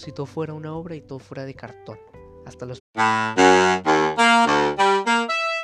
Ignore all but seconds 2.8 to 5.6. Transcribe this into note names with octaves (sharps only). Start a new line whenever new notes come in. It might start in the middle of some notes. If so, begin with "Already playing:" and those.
A2
F#2
D#2
A#3
D2
G3
A#3
E5